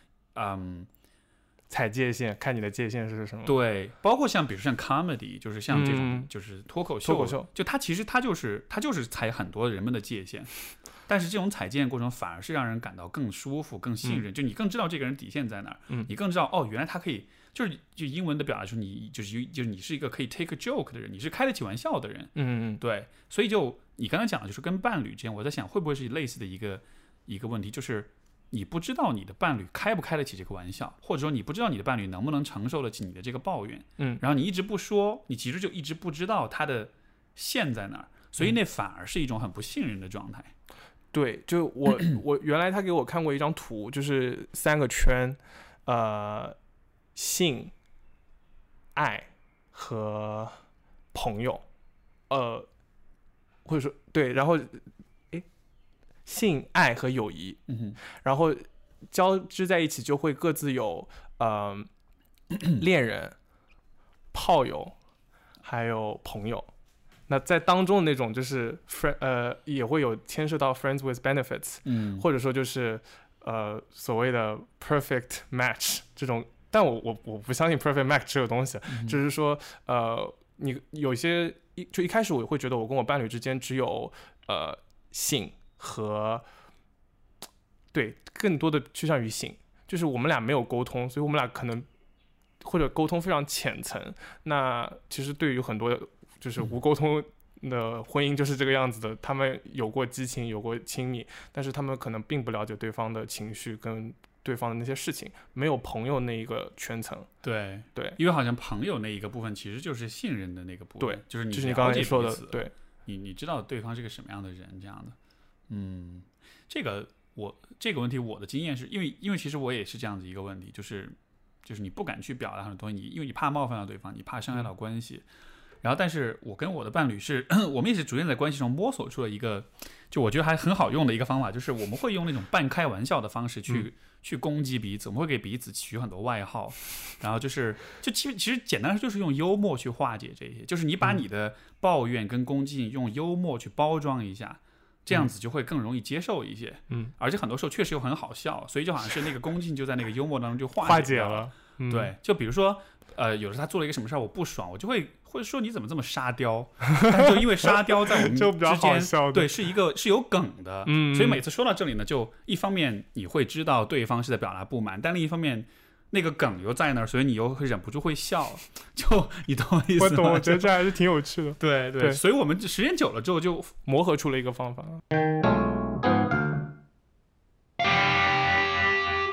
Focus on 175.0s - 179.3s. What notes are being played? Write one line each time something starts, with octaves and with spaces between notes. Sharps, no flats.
D#3 G5
B1 G#3 A3 F4 C#5
G#2 F3 B3 G#4
D2 F5
G4 F5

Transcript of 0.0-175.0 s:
嗯，踩界限，看你的界限是什么。对，包括像比如像 comedy，就是像这种、嗯就是脱口秀，脱口秀就它其实它就是它就是踩很多人们的界限，但是这种踩界限过程反而是让人感到更舒服、更信任，就你更知道这个人底线在哪儿，嗯你更知道哦，原来他可以，就是就英文的表达说你就是就是你是一个可以 take a joke 的人，你是开得起玩笑的人，嗯嗯对，所以就你刚才讲的就是跟伴侣之间，我在想会不会是类似的一个 一个问题，就是你不知道你的伴侣开不开得起这个玩笑，或者说你不知道你的伴侣能不能承受得起你的这个抱怨，嗯。然后你一直不说，你其实就一直不知道他的线在哪儿，所以那反而是一种很不信任的状态。对，就我我原来他给我看过一张图，就是三个圈，呃，性、爱和朋友，呃，或者说对，然后诶，性、爱和友谊，嗯，然后交织在一起就会各自有呃恋人、炮友，还有朋友。那在当中的那种就是 friend 呃也会有牵涉到 friends with benefits，嗯，或者说就是 呃所谓的 perfect match 这种。但我我我不相信 perfect match 这个东西，嗯。只是说呃你有些一就一开始我会觉得我跟我伴侣之间只有呃性和对更多的趋向于性，就是我们俩没有沟通，所以我们俩可能或者沟通非常浅层。那其实对于很多就是无沟通的婚姻就是这个样子的，他们有过激情，有过亲密，但是他们可能并不了解对方的情绪跟对方的那些事情，没有朋友那一个圈层。对对，因为好像朋友那一个部分其实就是信任的那个部分，对，就是你就是你刚说的，对，你你知道对方是个什么样的人，这样的，嗯，这个我这个问题我的经验是因为因为其实我也是这样子一个问题，就是就是你不敢去表达很多东西，你因为你怕冒犯到对方，你怕伤害到关系。然后，但是我跟我的伴侣是， 我们也是逐渐在关系中摸索出了一个，就我觉得还很好用的一个方法，就是我们会用那种半开玩笑的方式去、嗯去攻击彼此，我们会给彼此取很多外号，然后就是就其实其实简单说就是用幽默去化解这些，就是你把你的抱怨跟攻击用幽默去包装一下，这样子就会更容易接受一些。嗯，而且很多时候确实又很好笑，所以就好像是那个恭敬就在那个幽默当中就化化解了。了。嗯，对，就比如说，呃，有时候他做了一个什么事儿，我不爽，我就会会说你怎么这么沙雕？但就因为沙雕在我们 之间对，是一个是有梗的，嗯。所以每次说到这里呢，就一方面你会知道对方是在表达不满，但另一方面，那个梗又在那儿，所以你又会忍不住会笑，就你懂我意思吗？我懂，我觉得这还是挺有趣的， 对对对。所以我们时间久了之后就，磨合出了一个方法。